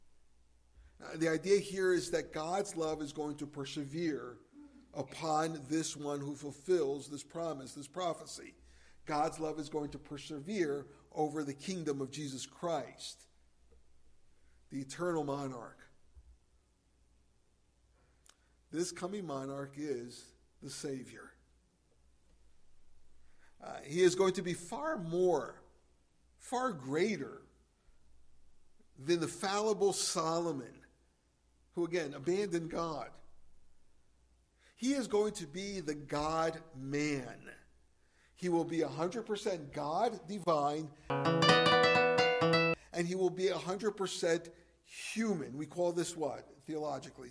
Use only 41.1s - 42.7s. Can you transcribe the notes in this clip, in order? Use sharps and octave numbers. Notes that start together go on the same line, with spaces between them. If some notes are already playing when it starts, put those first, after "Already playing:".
Already playing: C#3 B3
E3
D5
B3 D#5
D5
B3
E5
B3
B3 F5
E3
E5